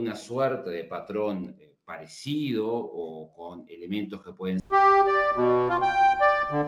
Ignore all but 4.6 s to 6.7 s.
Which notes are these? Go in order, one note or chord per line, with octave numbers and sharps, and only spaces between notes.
G4
D5
B2
F4
G5
D5
D3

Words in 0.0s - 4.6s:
una suerte de patrón eh, parecido o con elementos que pueden